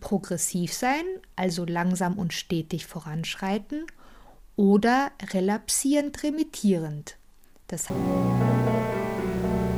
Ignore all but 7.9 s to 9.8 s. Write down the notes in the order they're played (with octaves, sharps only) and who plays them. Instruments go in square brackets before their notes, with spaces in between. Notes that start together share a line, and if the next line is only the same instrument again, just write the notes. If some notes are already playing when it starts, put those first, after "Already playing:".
Already playing: [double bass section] C#2 B2 F#3 C#4 [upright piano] G3
[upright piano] A3
A3
G3
[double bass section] C#2 B2 G3 [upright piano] F#3
[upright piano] A3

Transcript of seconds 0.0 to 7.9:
progressiv sein, also langsam und stetig voranschreiten, oder relapsierend remittierend. Das